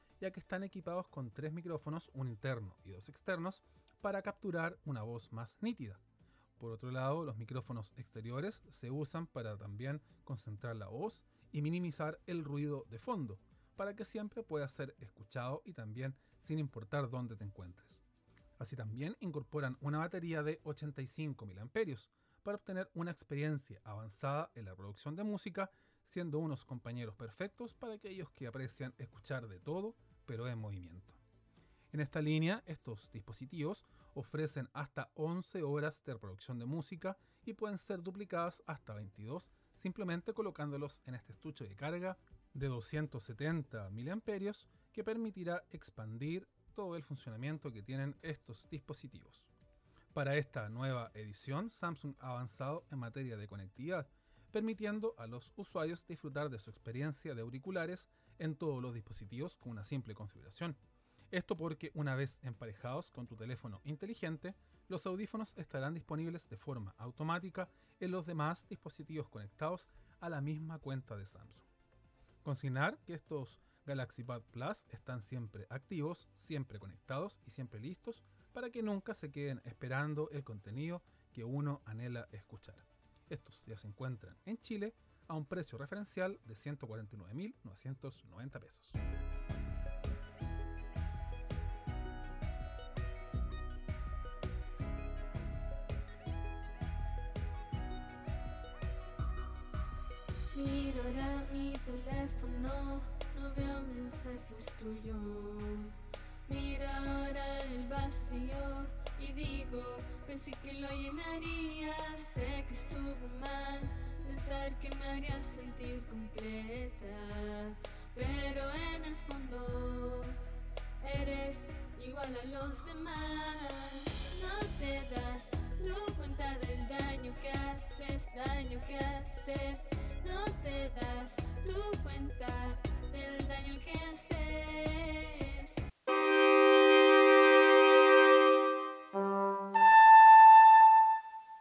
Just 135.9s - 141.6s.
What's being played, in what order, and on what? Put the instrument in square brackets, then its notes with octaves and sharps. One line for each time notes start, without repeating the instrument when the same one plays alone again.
[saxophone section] D#4 G4 C5
[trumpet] G3
A5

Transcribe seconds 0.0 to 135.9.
ya que están equipados con tres micrófonos, un interno y dos externos, para capturar una voz más nítida. Por otro lado, los micrófonos exteriores se usan para también concentrar la voz y minimizar el ruido de fondo, para que siempre pueda ser escuchado y también sin importar dónde te encuentres. Así también incorporan una batería de 85 mAh para obtener una experiencia avanzada en la producción de música, siendo unos compañeros perfectos para aquellos que aprecian escuchar de todo, pero en movimiento. En esta línea, estos dispositivos ofrecen hasta 11 horas de reproducción de música y pueden ser duplicadas hasta 22 simplemente colocándolos en este estuche de carga de 270 mAh que permitirá expandir todo el funcionamiento que tienen estos dispositivos. Para esta nueva edición, Samsung ha avanzado en materia de conectividad, permitiendo a los usuarios disfrutar de su experiencia de auriculares en todos los dispositivos con una simple configuración. Esto porque una vez emparejados con tu teléfono inteligente, los audífonos estarán disponibles de forma automática en los demás dispositivos conectados a la misma cuenta de Samsung. Consignar que estos Galaxy Pad Plus están siempre activos, siempre conectados y siempre listos para que nunca se queden esperando el contenido que uno anhela escuchar. Estos ya se encuentran en Chile a un precio referencial de 149.990 pesos. Teléfono, no veo mensajes tuyos. Mira ahora el vacío y digo, pensé que lo llenaría. Sé que estuvo mal pensar que me haría sentir completa, pero en el fondo eres igual a los demás. No te das tu cuenta del daño que haces, daño que haces no te das tu cuenta del daño que haces.